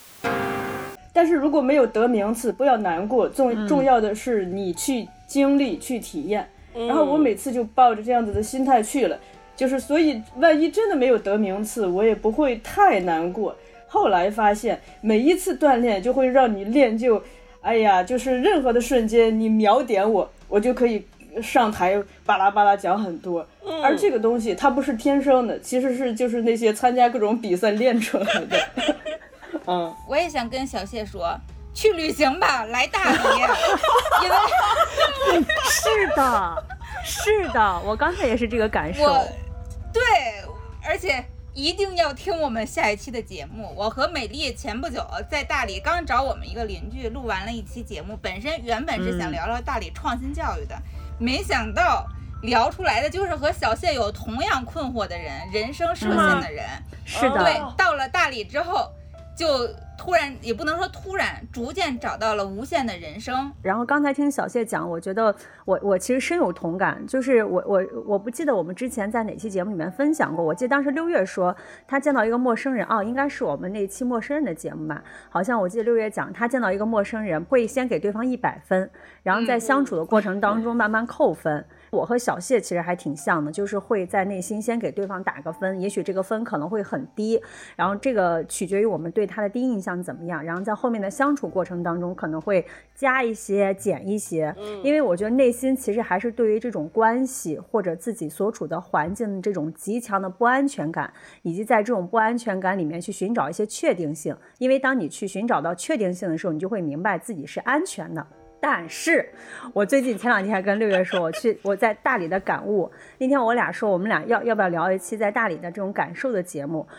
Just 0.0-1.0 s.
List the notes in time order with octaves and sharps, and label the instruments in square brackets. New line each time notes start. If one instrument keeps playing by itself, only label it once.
[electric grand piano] G1 C2 C4 [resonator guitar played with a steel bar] G#2 A#3 [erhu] G4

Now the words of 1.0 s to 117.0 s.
但是如果没有得名次，不要难过。重重要的是你去经历、去体验。然后我每次就抱着这样子的心态去了，就是所以万一真的没有得名次，我也不会太难过。后来发现，每一次锻炼就会让你练就，哎呀，就是任何的瞬间你秒点我，我就可以。”上台巴拉巴拉讲很多，而这个东西它不是天生的，其实是就是那些参加各种比赛练出来的。嗯，我也想跟小谢说，去旅行吧，来大理，因为是的，是的，我刚才也是这个感受。对，而且一定要听我们下一期的节目。我和美丽前不久在大理刚找我们一个邻居录完了一期节目，本身原本是想聊聊大理创新教育的。没想到聊出来的就是和小谢有同样困惑的人，人生设限的人。是的，对，到了大理之后，就突然也不能说突然，逐渐找到了无限的人生。然后刚才听小谢讲，我觉得我我其实深有同感。就是我我我不记得我们之前在哪期节目里面分享过。我记得当时六月说他见到一个陌生人，哦，应该是我们那期陌生人的节目吧？好像我记得六月讲他见到一个陌生人会先给对方一百分。然后在相处的过程当中慢慢扣分，我和小谢其实还挺像的，就是会在内心先给对方打个分，也许这个分可能会很低，然后这个取决于我们对他的第一印象怎么样，然后在后面的相处过程当中可能会加一些减一些，因为我觉得内心其实还是对于这种关系或者自己所处的环境的这种极强的不安全感，以及在这种不安全感里面去寻找一些确定性，因为当你去寻找到确定性的时候，你就会明白自己是安全的。但是，我最近前两天还跟六月说，我去我在大理的感悟。那天我俩说，我们俩要要不要聊一期在大理的这种感受的节目？